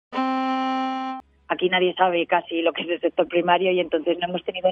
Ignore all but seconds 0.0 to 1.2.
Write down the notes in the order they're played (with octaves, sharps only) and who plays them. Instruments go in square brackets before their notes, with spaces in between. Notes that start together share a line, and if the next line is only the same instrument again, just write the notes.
[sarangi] C4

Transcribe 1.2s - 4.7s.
Aquí nadie sabe casi lo que es el sector primario y entonces no hemos tenido